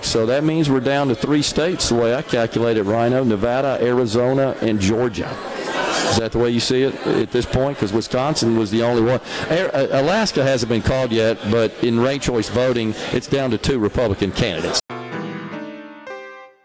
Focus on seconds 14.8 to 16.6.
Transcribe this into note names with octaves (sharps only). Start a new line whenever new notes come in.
B2 F4 A4
A#2 D#3 E3 G3 G#3 B3
A3 D4 D#4
G4 C5